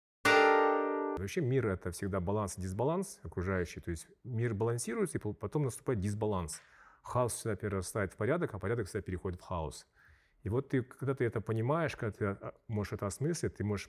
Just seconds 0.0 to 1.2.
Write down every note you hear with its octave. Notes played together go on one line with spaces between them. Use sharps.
D4 G4 A4 A#4 D#5 F5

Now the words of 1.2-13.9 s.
Вообще мир это всегда баланс и дисбаланс окружающий. То есть мир балансируется, и по- потом наступает дисбаланс. Хаос всегда перерастает в порядок, а порядок всегда переходит в хаос. И вот ты, когда ты это понимаешь, когда ты а, можешь это осмыслить, ты можешь